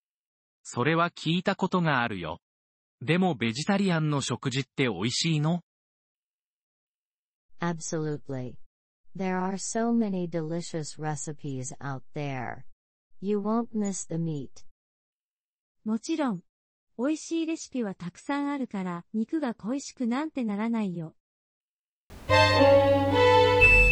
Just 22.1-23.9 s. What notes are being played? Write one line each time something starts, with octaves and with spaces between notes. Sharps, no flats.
G2 C5 D#5 A5
C#4
A4 B4
F1 E7